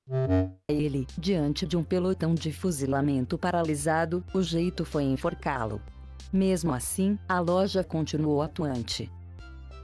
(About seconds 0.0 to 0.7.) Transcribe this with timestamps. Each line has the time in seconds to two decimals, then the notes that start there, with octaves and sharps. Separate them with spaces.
0.10 C3
0.27 F#2